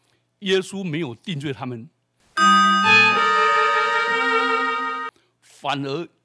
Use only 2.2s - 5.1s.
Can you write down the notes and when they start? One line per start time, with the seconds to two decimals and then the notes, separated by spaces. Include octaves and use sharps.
2.37 G3 E4 D#6 G6
2.83 A#2 A4 G#5 A5
3.14 A4 A#4 D5
4.11 C4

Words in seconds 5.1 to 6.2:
反而